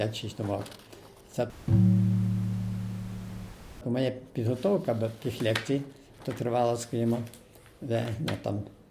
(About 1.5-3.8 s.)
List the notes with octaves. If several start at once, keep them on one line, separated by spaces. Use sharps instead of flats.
A2 F#3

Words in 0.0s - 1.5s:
5-6 думок. Це